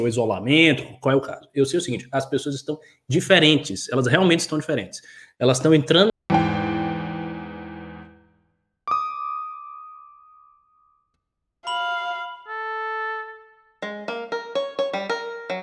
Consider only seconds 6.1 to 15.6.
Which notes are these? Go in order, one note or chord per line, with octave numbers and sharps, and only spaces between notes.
E2 G#2 G5
D6 D#6
F5 B5 F#7
A4
G#3
A#3
A#4
C#5
C#5
G3
A#4
F#3